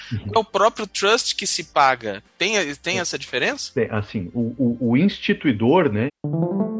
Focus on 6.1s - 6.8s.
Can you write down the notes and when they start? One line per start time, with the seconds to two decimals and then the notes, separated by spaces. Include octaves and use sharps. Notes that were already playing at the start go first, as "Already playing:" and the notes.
6.24 D3
6.33 E3
6.42 F3
6.51 G3
6.60 A3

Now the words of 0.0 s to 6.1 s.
Uhum. É o próprio trust que se paga. Tem, tem essa diferença? É, assim, o, o, o, instituidor, né?